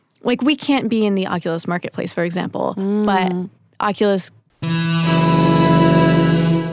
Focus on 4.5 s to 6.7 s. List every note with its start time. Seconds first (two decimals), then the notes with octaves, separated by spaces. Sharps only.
4.63 E3
5.04 F#1 E4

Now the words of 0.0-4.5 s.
like we can't be in the Oculus marketplace, for example, but mm. Oculus